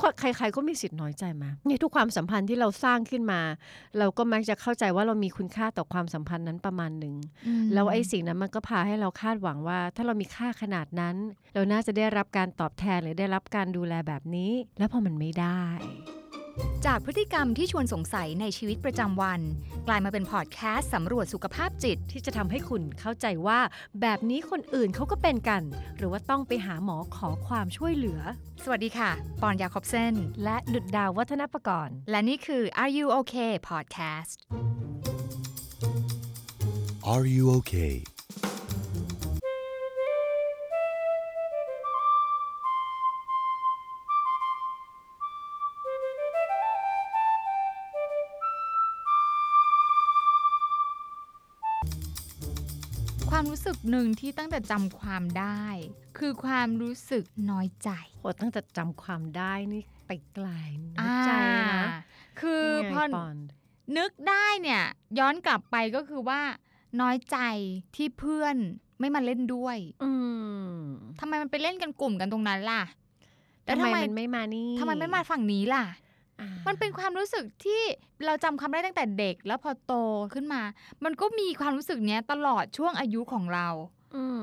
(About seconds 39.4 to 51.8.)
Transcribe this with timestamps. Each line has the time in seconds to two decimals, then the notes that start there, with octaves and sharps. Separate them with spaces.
39.42 C5
39.96 C5
40.07 D5
40.71 E5
41.35 E5
41.51 D5
41.67 C5
41.83 D6
41.94 C6
41.99 D6
42.64 C6
43.28 C6
44.08 D6
44.25 C6
44.40 C6
45.21 D6
45.85 C5
46.01 C5
46.17 D5
46.33 E5
46.49 G5
46.62 A5
46.75 G5
47.13 A5
47.45 G5
47.94 D5
48.09 D5
48.41 E6
49.06 D6
51.63 A5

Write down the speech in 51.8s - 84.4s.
ความรู้สึกหนึ่งที่ตั้งแต่จำความได้คือความรู้สึกน้อยใจโหตั้งแต่จำความได้นี่ไปไกลน้อยใจนะอ่าคือยังไงพอปอนนึกได้เนี่ยย้อนกลับไปก็คือว่าน้อยใจที่เพื่อนไม่มาเล่นด้วย อืมทำไมมันไปเล่นกันกลุ่มกันตรงนั้นล่ะแล้วทำทำไมไมมันไม่มานี่ทำไมไม่มาฝั่งนี้ล่ะอ่ามันเป็นความรู้สึกที่เราจำความได้ตั้งแต่เด็ก แล้วพอโตขึ้นมามันก็มีความรู้สึกเนี้ยตลอดช่วงอายุของเราอืมอืม